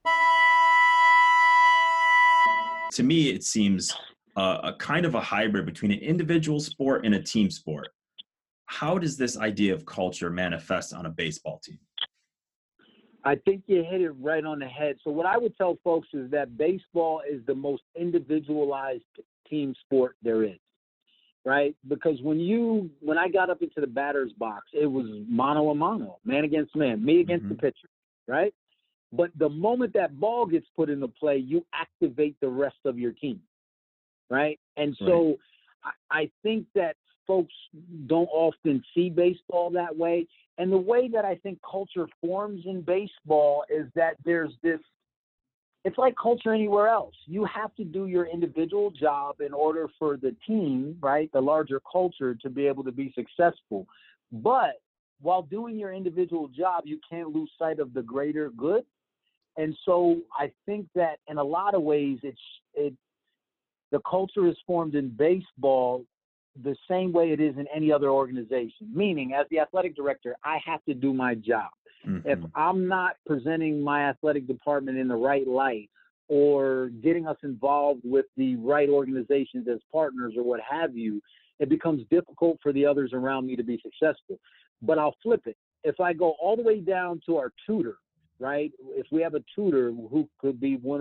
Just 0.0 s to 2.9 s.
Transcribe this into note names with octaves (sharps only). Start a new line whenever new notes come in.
E5 B5